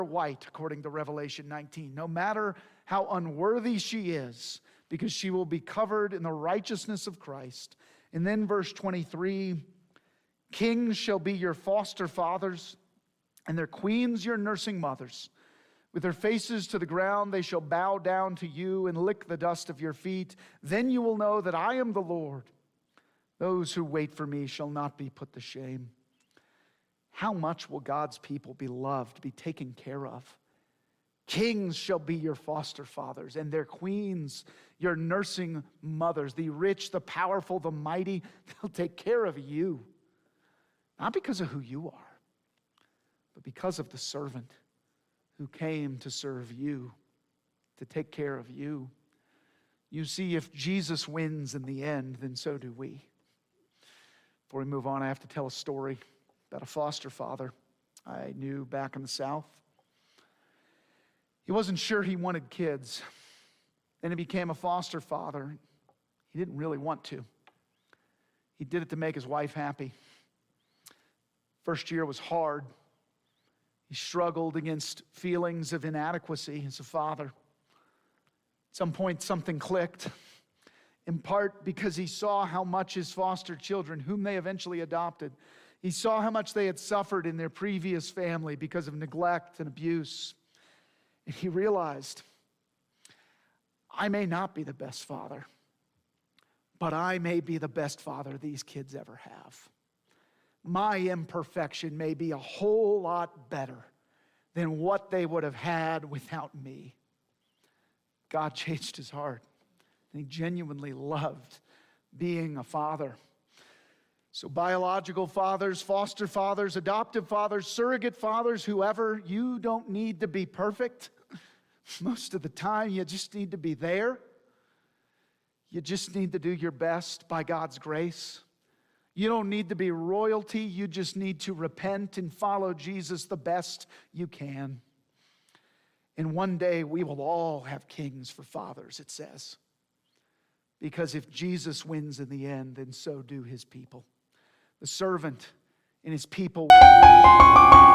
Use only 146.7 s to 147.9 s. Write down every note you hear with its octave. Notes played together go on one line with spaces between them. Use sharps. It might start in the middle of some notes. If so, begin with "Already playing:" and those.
Already playing: F#5
G5
G#5
C6
C#6
D6
C#6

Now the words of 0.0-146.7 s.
white, according to Revelation 19, no matter how unworthy she is, because she will be covered in the righteousness of Christ. And then, verse 23 Kings shall be your foster fathers, and their queens your nursing mothers. With their faces to the ground, they shall bow down to you and lick the dust of your feet. Then you will know that I am the Lord. Those who wait for me shall not be put to shame. How much will God's people be loved, be taken care of? Kings shall be your foster fathers, and their queens your nursing mothers. The rich, the powerful, the mighty, they'll take care of you. Not because of who you are, but because of the servant who came to serve you, to take care of you. You see, if Jesus wins in the end, then so do we. Before we move on, I have to tell a story about a foster father I knew back in the South. He wasn't sure he wanted kids. Then he became a foster father. He didn't really want to. He did it to make his wife happy. First year was hard. He struggled against feelings of inadequacy as a father. At some point, something clicked in part because he saw how much his foster children, whom they eventually adopted, he saw how much they had suffered in their previous family because of neglect and abuse. And he realized, I may not be the best father, but I may be the best father these kids ever have. My imperfection may be a whole lot better than what they would have had without me. God changed his heart. And he genuinely loved being a father. So, biological fathers, foster fathers, adoptive fathers, surrogate fathers, whoever, you don't need to be perfect. Most of the time, you just need to be there. You just need to do your best by God's grace. You don't need to be royalty. You just need to repent and follow Jesus the best you can. And one day we will all have kings for fathers, it says. Because if Jesus wins in the end, then so do his people. The servant and his people